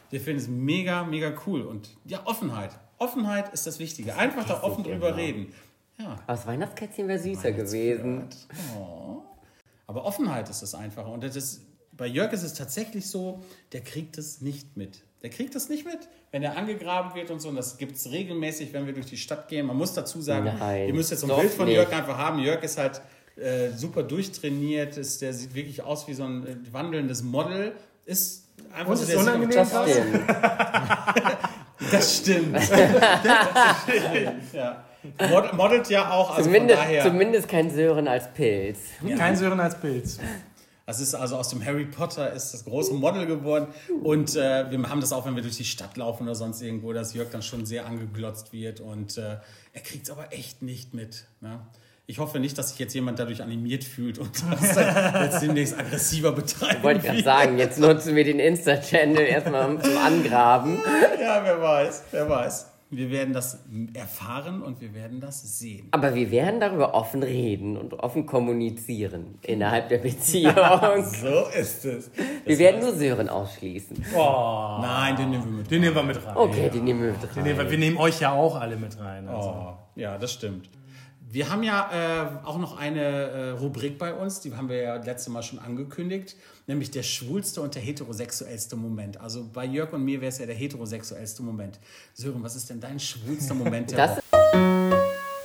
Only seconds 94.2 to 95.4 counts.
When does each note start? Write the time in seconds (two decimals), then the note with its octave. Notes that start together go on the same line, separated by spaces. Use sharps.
94.33 D#5
94.53 F#3
94.91 C#5